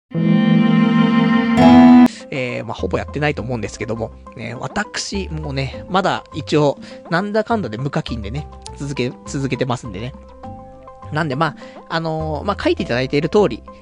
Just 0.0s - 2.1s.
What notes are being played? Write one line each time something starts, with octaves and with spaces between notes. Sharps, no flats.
E3 G#3 A#3 C4
B3 E4 E5 G#5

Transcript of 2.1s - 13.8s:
えー、まあ、ほぼやってないと思うんですけども、ね、私、もうね、まだ一応、なんだかんだで無課金でね、続け、続けてますんでね。なんで、まあ、あのー、まあ、書いていただいている通り、